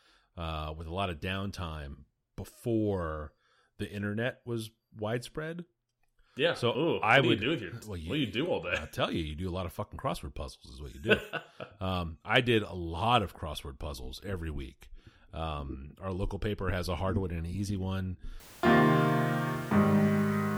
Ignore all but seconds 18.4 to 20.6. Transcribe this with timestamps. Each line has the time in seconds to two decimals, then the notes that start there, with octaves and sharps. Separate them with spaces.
18.63 C3 D#3 A#3 F4
19.71 G#2 D#3 G3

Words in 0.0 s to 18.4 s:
uh, with a lot of downtime before the internet was widespread. Yeah. So Ooh, I what would- do you do with well, you- what do you do all day? I tell you, you do a lot of fucking crossword puzzles, is what you do. um, I did a lot of crossword puzzles every week. Um, our local paper has a hard one and an easy one.